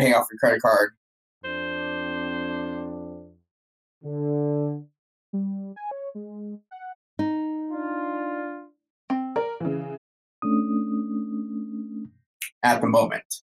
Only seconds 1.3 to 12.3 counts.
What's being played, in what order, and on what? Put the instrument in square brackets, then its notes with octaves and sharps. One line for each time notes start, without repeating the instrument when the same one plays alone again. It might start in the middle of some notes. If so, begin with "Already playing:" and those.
[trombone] F2 [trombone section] C4 D4 [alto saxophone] C5
[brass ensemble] D3
[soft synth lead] G3
G#5
C#5
G#3
F#5
[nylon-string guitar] D#4
[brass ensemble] D4 F4
[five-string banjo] C4
[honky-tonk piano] A#4 [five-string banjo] D5
[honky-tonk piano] C#3 E3
[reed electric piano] A3 C#4 D4 D#6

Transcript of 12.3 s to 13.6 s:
at the moment.